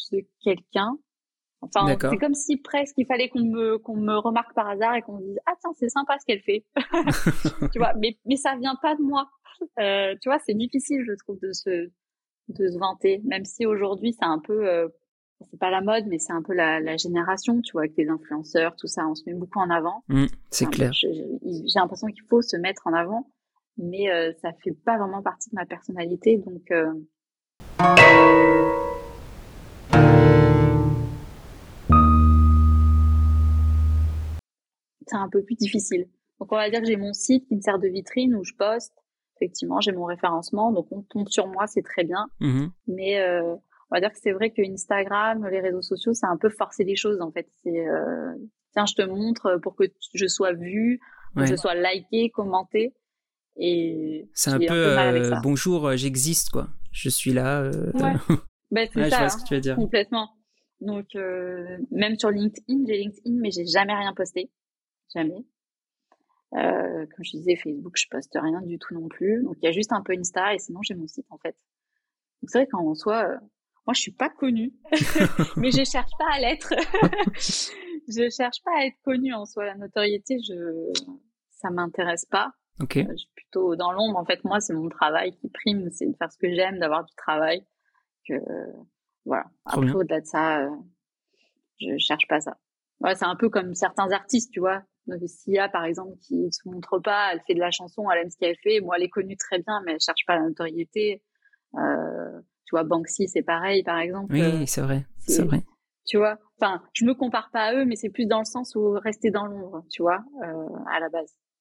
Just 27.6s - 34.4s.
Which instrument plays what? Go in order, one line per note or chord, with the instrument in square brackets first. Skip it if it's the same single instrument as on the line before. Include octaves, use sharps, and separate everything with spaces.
[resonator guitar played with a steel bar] F3 C#5
[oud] D#3 E4 [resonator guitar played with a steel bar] A#4 B4 C#5 [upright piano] B6 E7
[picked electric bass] D#2 D#3 [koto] A#2 [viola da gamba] D3
[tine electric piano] D#2 D#6